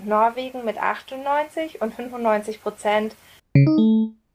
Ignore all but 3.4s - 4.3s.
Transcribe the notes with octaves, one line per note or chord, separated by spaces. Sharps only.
C#3
D#4
A3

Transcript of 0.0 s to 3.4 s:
Norwegen mit 98 und 95 Prozent